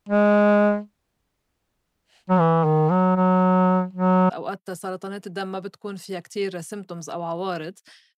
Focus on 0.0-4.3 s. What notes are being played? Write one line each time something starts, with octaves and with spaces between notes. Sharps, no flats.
G#3
F#3
E3
D#3
F#3
F#3
F#3